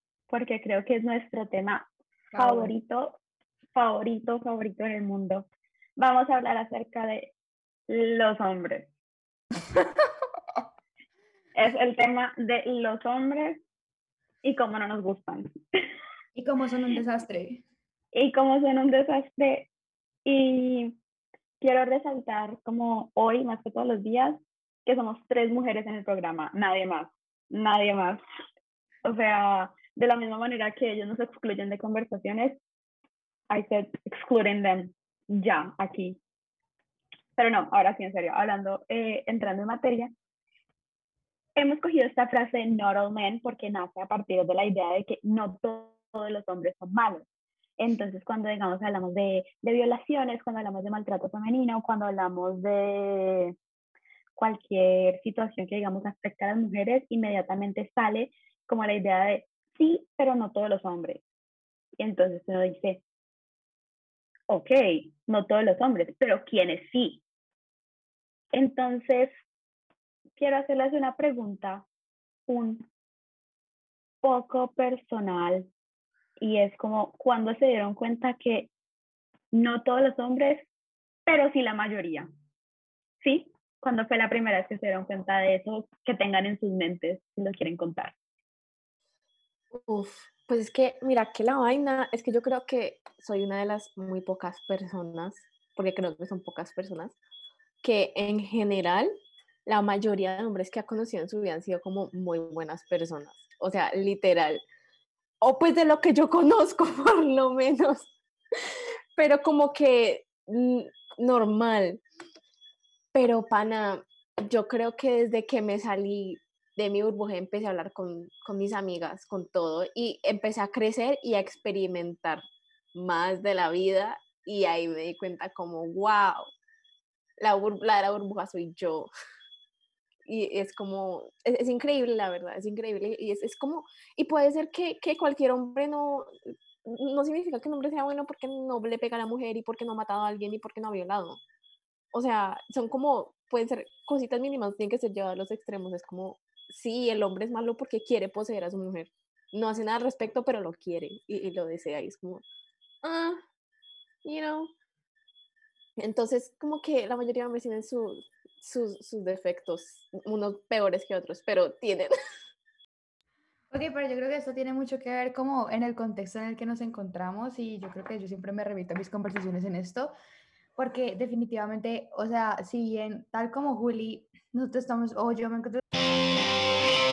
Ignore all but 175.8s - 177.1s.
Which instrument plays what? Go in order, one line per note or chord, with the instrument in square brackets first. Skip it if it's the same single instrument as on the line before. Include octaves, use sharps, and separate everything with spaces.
[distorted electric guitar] F2 [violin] C5
[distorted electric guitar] G2 [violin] C5
[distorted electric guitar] C3
D#3
C3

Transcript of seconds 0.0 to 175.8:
porque creo que es nuestro tema favorito, favorito, favorito en el mundo. Vamos a hablar acerca de los hombres. es el tema de los hombres y cómo no nos gustan. y cómo son un desastre. Y cómo son un desastre y quiero resaltar como hoy, más que todos los días, que somos tres mujeres en el programa, nadie más, nadie más. O sea, de la misma manera que ellos nos excluyen de conversaciones, I said excluding them ya aquí. Pero no, ahora sí, en serio, hablando, eh, entrando en materia, hemos cogido esta frase not all men porque nace a partir de la idea de que no todos los hombres son malos. Entonces, cuando, digamos, hablamos de, violaciones, cuando hablamos de maltrato femenino, cuando hablamos de cualquier situación que, digamos, afecta a las mujeres, inmediatamente sale como la idea de sí, pero no todos los hombres. Y entonces uno dice, ok, no todos los hombres, pero ¿quiénes sí? Entonces, quiero hacerles una pregunta un poco personal y es como cuando se dieron cuenta que no todos los hombres, pero sí la mayoría. ¿Sí? Cuando fue la primera vez que se dieron cuenta de eso, que tengan en sus mentes si lo quieren contar. Uf, pues es que, mira, que la vaina es que yo creo que soy una de las muy pocas personas, porque creo que son pocas personas, que en general la mayoría de hombres que ha conocido en su vida han sido como muy buenas personas. O sea, literal, o pues de lo que yo conozco por lo menos, pero como que mm, normal. Pero pana, yo creo que desde que me salí de mi burbuja empecé a hablar con, con mis amigas, con todo, y empecé a crecer y a experimentar más de la vida y ahí me di cuenta como, wow, la, la de la burbuja soy yo y es como, es, increíble la verdad, es increíble y es, es como, y puede ser que, que, cualquier hombre no, no significa que un hombre sea bueno porque no le pega a la mujer y porque no ha matado a alguien y porque no ha violado. O sea, son como, pueden ser cositas mínimas, tienen que ser llevadas a los extremos, es como, sí, el hombre es malo porque quiere poseer a su mujer, no hace nada al respecto, pero lo quiere y, y lo desea y es como, ah, you know, entonces, como que la mayoría de hombres tienen sus, sus defectos, unos peores que otros, pero tienen. Ok, pero yo creo que esto tiene mucho que ver como en el contexto en el que nos encontramos y yo creo que yo siempre me remito a mis conversaciones en esto, porque definitivamente, o sea, si bien tal como Juli, nosotros estamos, o yo me encuentro